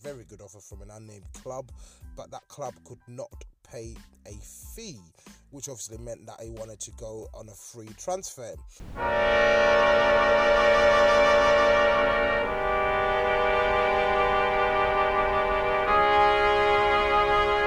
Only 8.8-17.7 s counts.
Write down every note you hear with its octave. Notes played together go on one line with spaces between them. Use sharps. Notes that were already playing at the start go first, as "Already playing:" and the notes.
A3 C#4 F#4 A#4 D5
G#3 B3 D4 G4
G#3 C#4 F4 G#4